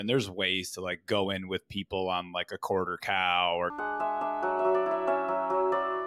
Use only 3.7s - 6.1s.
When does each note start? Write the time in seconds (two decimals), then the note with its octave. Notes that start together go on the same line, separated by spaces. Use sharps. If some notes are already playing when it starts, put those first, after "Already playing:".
Already playing: D4
3.78 G#3 F#5
4.00 G#3 E5
4.21 D4 E5
4.42 F#3 F#5
4.59 E5
4.65 F#3
4.75 D5
4.86 E4
4.91 E5
5.07 C#4 E5
5.28 F#3
5.50 F#3
5.72 F#3 D5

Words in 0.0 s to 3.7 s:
And there's ways to like go in with people on like a quarter cow, or